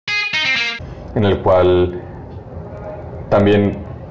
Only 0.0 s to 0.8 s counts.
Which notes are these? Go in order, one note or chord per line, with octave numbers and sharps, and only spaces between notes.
G#4
D#4
C4
A#3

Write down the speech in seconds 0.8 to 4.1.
en el cual también,